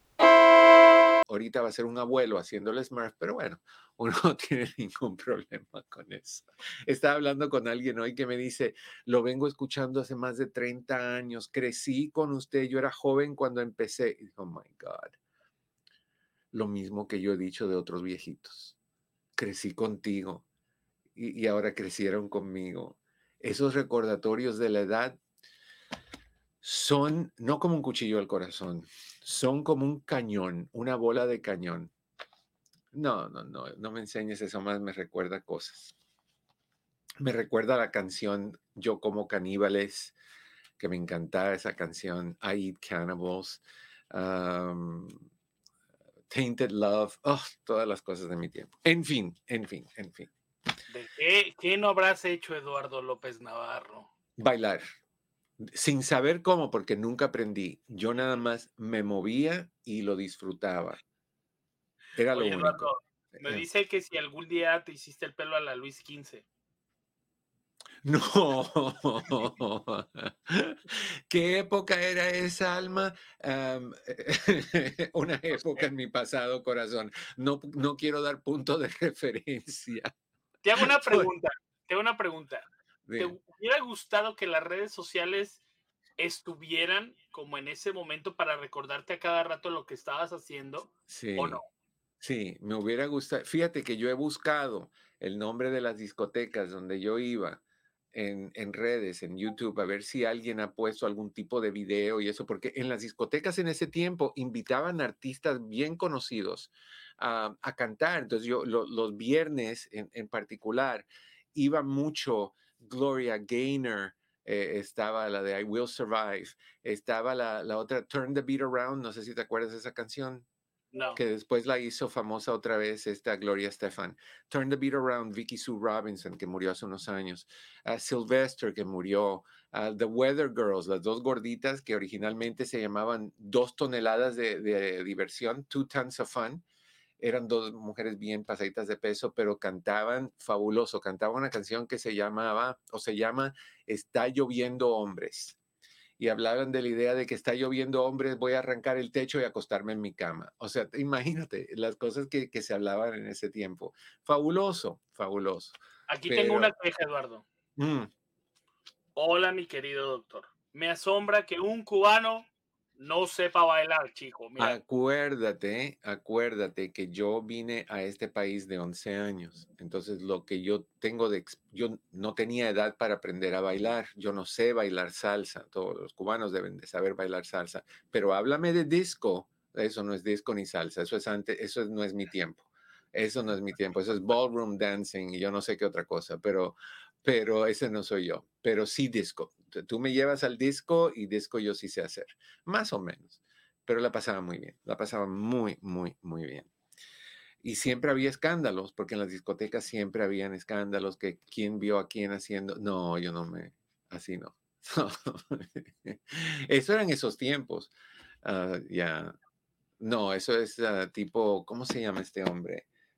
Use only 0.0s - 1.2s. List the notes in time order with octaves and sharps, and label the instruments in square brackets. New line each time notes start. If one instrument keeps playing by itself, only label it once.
[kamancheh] E4 C5